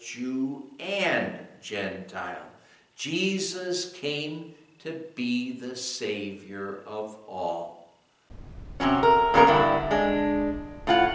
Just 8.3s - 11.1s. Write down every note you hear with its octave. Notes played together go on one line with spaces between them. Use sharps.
C3 D#3 F#3 C#4
A#4
A#2 C#3 G3 A#3 B3 A#4
G2 D3 E4
G#3 D4
A2 F4 F#5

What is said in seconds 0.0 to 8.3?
Jew and Gentile. Jesus came to be the Savior of all.